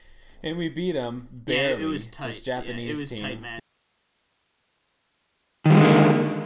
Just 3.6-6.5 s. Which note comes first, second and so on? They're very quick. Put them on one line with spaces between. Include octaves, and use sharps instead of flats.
D#3 G3 G#3 D3 A#3